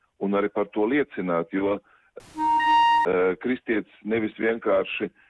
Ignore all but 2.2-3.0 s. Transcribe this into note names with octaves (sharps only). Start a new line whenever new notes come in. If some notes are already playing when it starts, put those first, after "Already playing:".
D#4
A#5